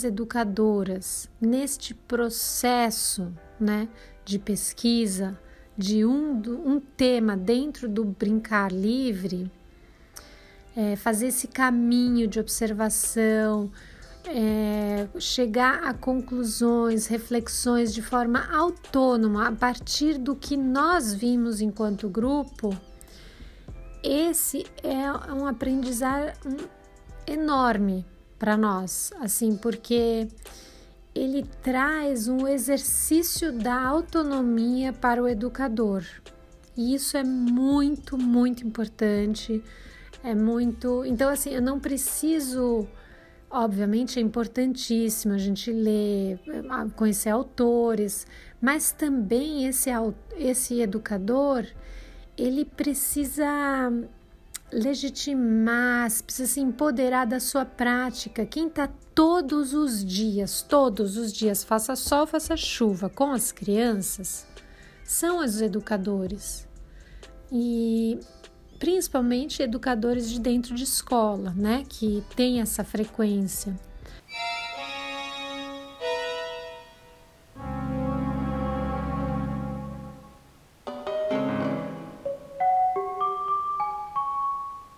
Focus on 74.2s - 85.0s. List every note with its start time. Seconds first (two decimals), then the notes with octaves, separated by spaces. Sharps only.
74.31 F5 A#5 E6 D7
74.74 C#4 C#5 D#6 A#6
76.00 B4 E5 A#5
77.59 C#2 E3 C4 C#4
80.87 B3 D5
81.07 G3 D#5
81.31 C#3 G#3 C4 A4 C#5
81.49 G#2
81.60 E3 C#4 C5 D5
82.25 C#5
82.60 F#5
82.96 G4
83.21 D6
83.48 D6
83.80 G#5
84.16 C#6